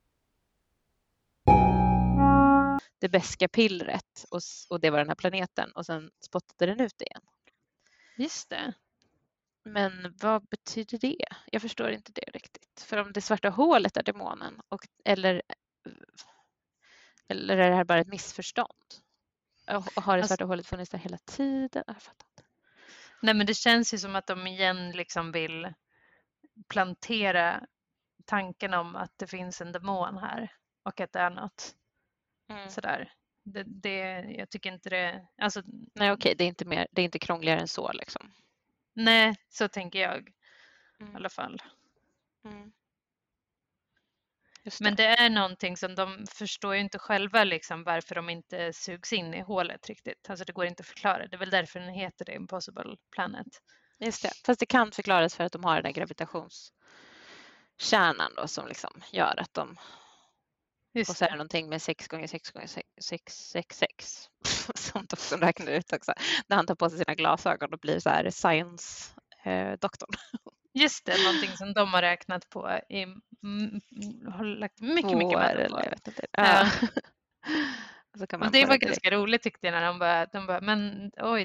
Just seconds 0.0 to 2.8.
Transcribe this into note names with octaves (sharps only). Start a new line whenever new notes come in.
B1 G5 G#5
C#4